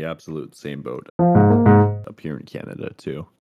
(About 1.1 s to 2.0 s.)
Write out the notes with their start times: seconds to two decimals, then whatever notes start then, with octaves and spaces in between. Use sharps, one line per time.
1.19 F3
1.35 G#2
1.50 A#3
1.66 G#2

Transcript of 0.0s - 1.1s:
absolute same boat